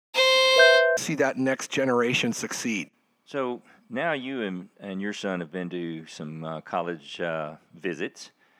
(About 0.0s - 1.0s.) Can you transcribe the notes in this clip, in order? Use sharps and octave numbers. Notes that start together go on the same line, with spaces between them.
C5
B4 E5 G6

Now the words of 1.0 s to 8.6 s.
see that next generation succeed. So now you and, and your son have been to some uh, college uh, visits